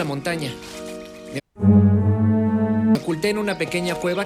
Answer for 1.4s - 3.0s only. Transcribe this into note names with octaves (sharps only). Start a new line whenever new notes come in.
G2 G#3
G#2 A3
G#2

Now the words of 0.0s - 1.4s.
montaña. Me